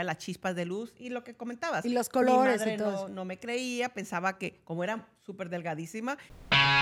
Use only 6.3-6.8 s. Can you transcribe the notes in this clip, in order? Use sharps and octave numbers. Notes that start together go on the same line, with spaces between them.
C#3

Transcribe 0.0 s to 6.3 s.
las chispas de luz y lo que comentabas. Y los colores Mi madre y todo no me creía, pensaba que como era súper delgadísima